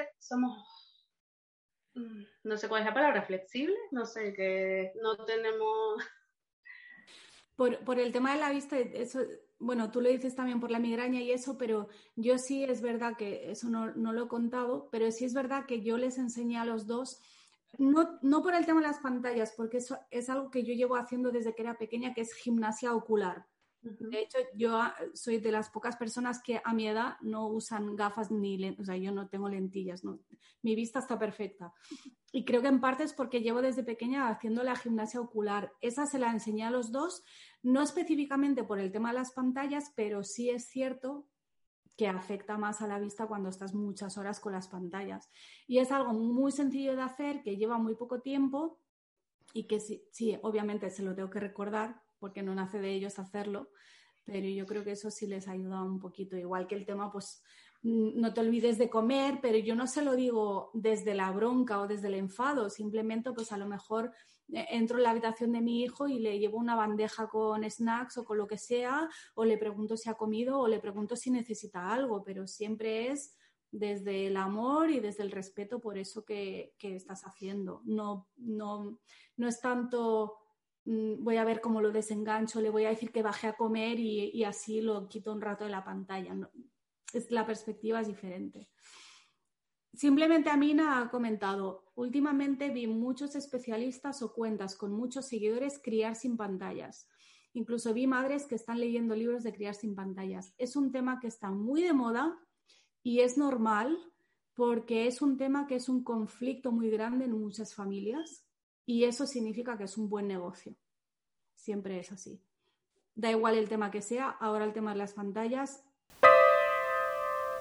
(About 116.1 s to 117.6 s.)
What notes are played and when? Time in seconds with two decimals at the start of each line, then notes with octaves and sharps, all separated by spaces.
116.23 C5 D5 E5 D#6 B6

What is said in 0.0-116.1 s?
somos, mm, no sé cuál es la palabra, flexible, no sé, que no tenemos... Por, el tema de la vista, eso, bueno, tú lo dices también por la migraña y eso, pero yo sí es verdad que eso no, no lo he contado, pero sí es verdad que yo les enseñé a los dos no, no, por el tema de las pantallas, porque eso es algo que yo llevo haciendo desde que era pequeña, que es gimnasia ocular. De hecho, yo ah, soy de las pocas personas que a mi edad no usan gafas ni lentes, o sea, yo no tengo lentillas, mi vista está perfecta. Y creo que en parte es porque llevo desde pequeña haciendo la gimnasia ocular. Esa se la enseñé a los dos, no específicamente por el tema de las pantallas, pero sí es cierto que afecta más a la vista cuando estás muchas horas con las pantallas. Y es algo muy sencillo de hacer, que lleva muy poco tiempo y que sí, sí obviamente se lo tengo que recordar, porque no nace de ellos hacerlo, pero yo creo que eso sí les ayuda un poquito, igual que el tema, pues mm, no te olvides de comer, pero yo no se lo digo desde la bronca o desde el enfado, simplemente pues a lo mejor eh, entro en la habitación de mi hijo y le llevo una bandeja con snacks o con lo que sea, o le pregunto si ha comido o le pregunto si necesita algo, pero siempre es desde el amor y desde el respeto por eso que, que estás haciendo. No, no, no es tanto voy a ver cómo lo desengancho, le voy a decir que baje a comer y, así lo quito un rato de la pantalla. es, la perspectiva es diferente. Simplemente Amina ha comentado, últimamente vi muchos especialistas o cuentas con muchos seguidores criar sin pantallas. Incluso vi madres que están leyendo libros de criar sin pantallas. Es un tema que está muy de moda y es normal porque es un tema que es un conflicto muy grande en muchas familias y eso significa que es un buen negocio. Siempre es así. Da igual el tema que sea, ahora el tema de las pantallas,